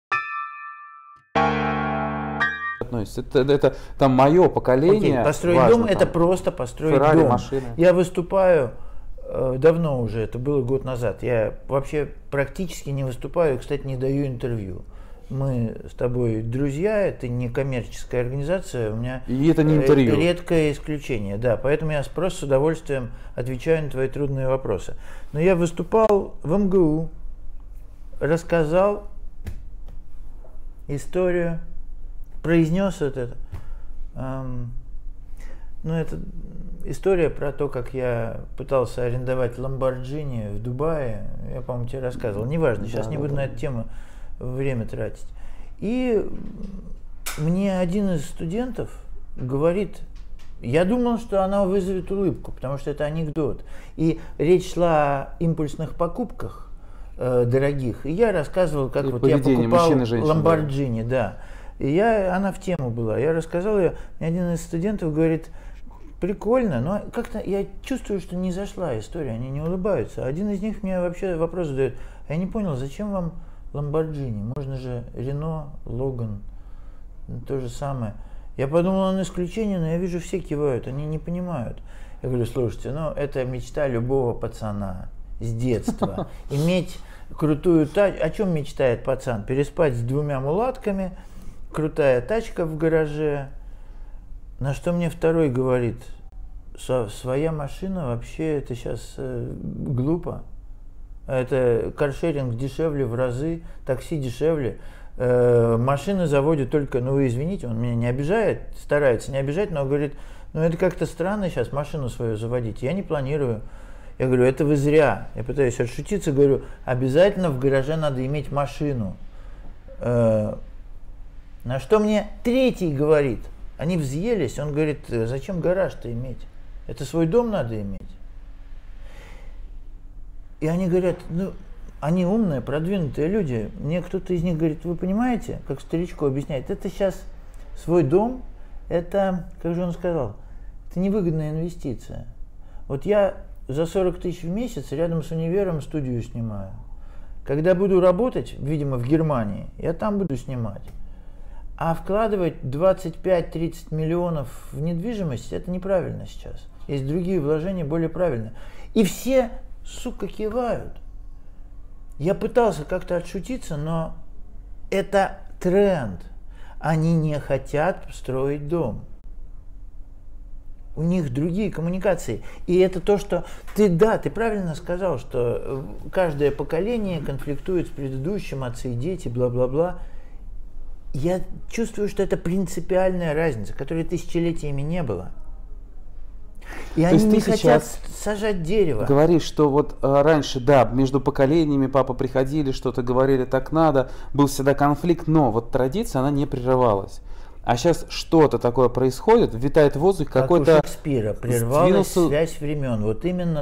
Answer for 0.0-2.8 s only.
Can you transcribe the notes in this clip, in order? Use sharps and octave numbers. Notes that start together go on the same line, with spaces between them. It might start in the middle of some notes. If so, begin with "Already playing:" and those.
D6 E6 A6 D7 D#7
D2 A#4 E5 G5 G#5 C#6
D6 G6 G#6 A#6